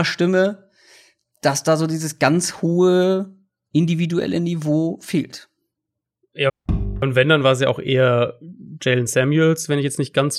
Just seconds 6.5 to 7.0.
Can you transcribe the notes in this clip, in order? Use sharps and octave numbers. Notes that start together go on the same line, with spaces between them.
G1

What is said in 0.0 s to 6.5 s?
Stimme, dass da so dieses ganz hohe individuelle Niveau fehlt. Ja,